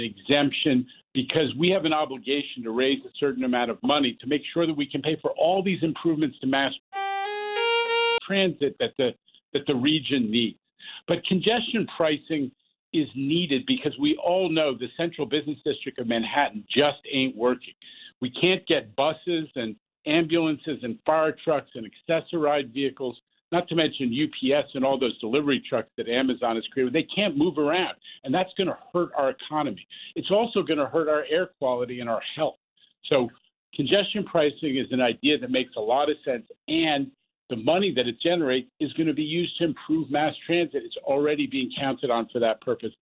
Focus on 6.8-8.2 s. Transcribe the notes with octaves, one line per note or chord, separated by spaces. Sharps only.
G4
G#4
A#4
A#4